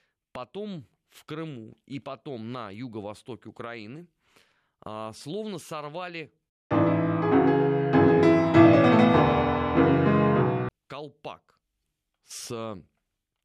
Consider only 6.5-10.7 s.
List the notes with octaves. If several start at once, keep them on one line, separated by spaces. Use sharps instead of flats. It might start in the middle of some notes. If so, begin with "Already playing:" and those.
A1 G#2 E3 D4
E4
G#4
C#2 C#3 E3 F#4
G#4
G#1 F#2 E3 G#4
G#4
E4
B1 A2 E3 E4
D4
C#4
B3
A3
B3
E1 D2 D3
F#1 F#2 C#3 E3
G#3
B1 B2 F#3